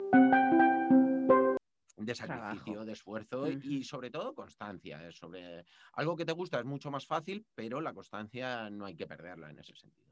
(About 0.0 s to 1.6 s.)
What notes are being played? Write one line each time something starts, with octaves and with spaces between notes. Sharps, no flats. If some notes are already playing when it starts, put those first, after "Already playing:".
Already playing: G4
C4 F#5
G5
E4
G5
C4
G4 C5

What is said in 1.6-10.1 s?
de sacrificio, de esfuerzo y sobre todo constancia. Sobre algo que te gusta es mucho más fácil, pero la constancia no hay que perderla en ese sentido.